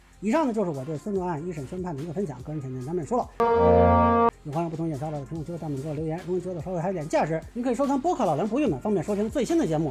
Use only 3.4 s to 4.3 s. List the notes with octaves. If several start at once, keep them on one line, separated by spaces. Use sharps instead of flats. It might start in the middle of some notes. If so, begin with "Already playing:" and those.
Already playing: A#3
F2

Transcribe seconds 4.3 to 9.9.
有欢迎不同意见小伙的评论区下面给我留言。如果觉得稍微还有点价值，您可以收藏播客老梁不郁闷，方便收听最新的节目。